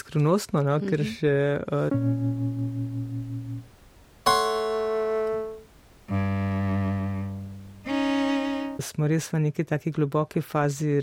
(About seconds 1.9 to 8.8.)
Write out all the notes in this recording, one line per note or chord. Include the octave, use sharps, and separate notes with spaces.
A#2 C#4
A3 C#5 F#5 C6
G2
C#4 D#4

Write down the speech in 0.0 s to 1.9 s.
skrivnostno, no, ker mhm. še uh,